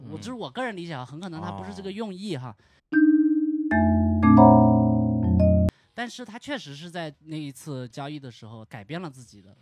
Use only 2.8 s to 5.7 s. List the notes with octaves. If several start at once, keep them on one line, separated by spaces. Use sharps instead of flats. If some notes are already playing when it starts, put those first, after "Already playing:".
D4 D#4 G6
F2 A3 E5 G#5 G6 A6
A#2 A3 C4 D4 D6 G#6
C5 C#5 E5 F#5 A#5 B5
F2 F#3
D#5